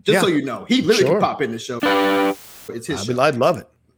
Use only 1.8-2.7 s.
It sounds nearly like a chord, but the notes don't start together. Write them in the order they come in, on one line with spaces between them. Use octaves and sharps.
D4 B4 G4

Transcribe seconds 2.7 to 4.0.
It's his be- I'd love it.